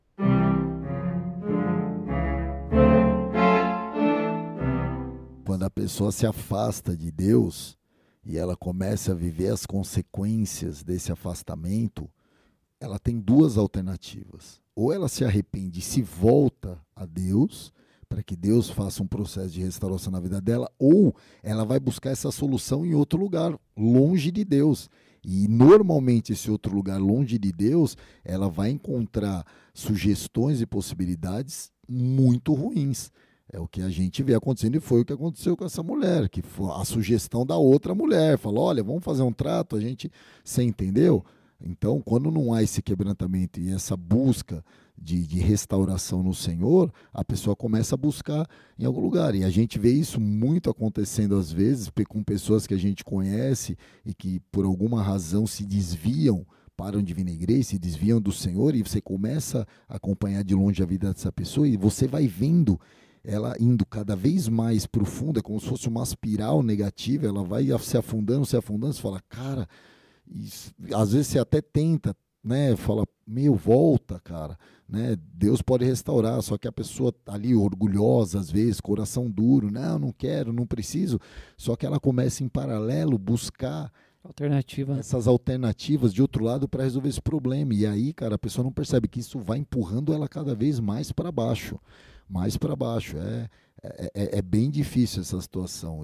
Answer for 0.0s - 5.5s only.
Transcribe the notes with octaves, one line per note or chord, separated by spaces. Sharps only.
C2 C3 E3 G3
F#2 C#3 F3
F#2 D3 F3 G#3
C#2 C#3 E3
D2 C#3 F#3 A3 C4
F#3 A3 C#4 F4 A4
E3 A3 D4
C2 C3 E3 G3 B3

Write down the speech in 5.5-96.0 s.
Quando a pessoa se afasta de Deus e ela começa a viver as consequências desse afastamento, ela tem duas alternativas. Ou ela se arrepende e se volta a Deus, para que Deus faça um processo de restauração na vida dela, ou ela vai buscar essa solução em outro lugar, longe de Deus. E normalmente esse outro lugar longe de Deus, ela vai encontrar sugestões e possibilidades muito ruins. É o que a gente vê acontecendo e foi o que aconteceu com essa mulher, que foi a sugestão da outra mulher. Falou: olha, vamos fazer um trato, a gente. Você entendeu? Então, quando não há esse quebrantamento e essa busca de, de, restauração no Senhor, a pessoa começa a buscar em algum lugar. E a gente vê isso muito acontecendo às vezes com pessoas que a gente conhece e que por alguma razão se desviam, param de vir na igreja, se desviam do Senhor, e você começa a acompanhar de longe a vida dessa pessoa e você vai vendo ela indo cada vez mais profunda, como se fosse uma espiral negativa, ela vai se afundando, se afundando, você fala, cara, isso, às vezes você até tenta, né, fala, meu, volta, cara, né, Deus pode restaurar, só que a pessoa tá ali orgulhosa, às vezes, coração duro, não, não quero, não preciso, só que ela começa em paralelo buscar Alternativa. Essas alternativas de outro lado para resolver esse problema. E aí, cara, a pessoa não percebe que isso vai empurrando ela cada vez mais para baixo mais para baixo. É, é, é, é, bem difícil essa situação.